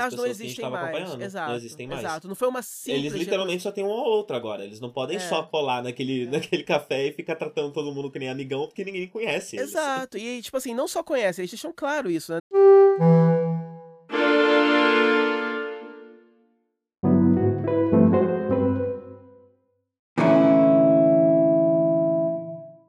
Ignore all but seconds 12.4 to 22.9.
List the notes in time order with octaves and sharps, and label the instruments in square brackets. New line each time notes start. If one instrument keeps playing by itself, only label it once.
[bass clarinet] G4
E3
[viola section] A#3 D4 F4 A4
[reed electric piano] G2 D3 F#3 B3 E4
G#2 F#4
E4 B4
G2 F3 A3 C4
G#3 F#4 C5
G2 C4 B4
[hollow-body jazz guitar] A#2 D3 E3 A3 C#4 E4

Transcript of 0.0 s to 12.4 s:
Elas não existem mais. Exato. Não existem mais. Exato. Não foi uma simples Eles literalmente só tem um ou outro agora. Eles não podem É. só colar naquele, naquele café e ficar tratando todo mundo que nem amigão, porque ninguém conhece eles. Exato. E, tipo assim, não só conhece, eles deixam claro isso, né?